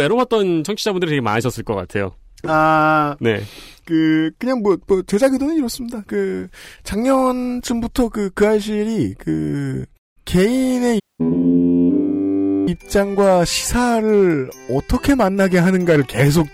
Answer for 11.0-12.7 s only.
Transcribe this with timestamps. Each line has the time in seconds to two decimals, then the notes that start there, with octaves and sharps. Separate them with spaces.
11.20 E2
11.31 F2
11.90 G2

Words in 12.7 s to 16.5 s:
입장과 시사를 어떻게 만나게 하는가를 계속